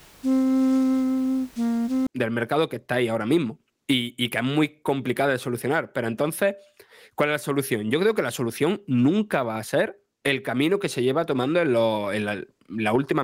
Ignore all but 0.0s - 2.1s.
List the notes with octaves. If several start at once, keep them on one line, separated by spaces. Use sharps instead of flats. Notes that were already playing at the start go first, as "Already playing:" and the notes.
C4
A#3
C4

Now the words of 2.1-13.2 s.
del mercado que está ahí ahora mismo y, que es muy complicada de solucionar. Pero entonces, ¿cuál es la solución? Yo creo que la solución nunca va a ser el camino que se lleva tomando en, lo- en la, última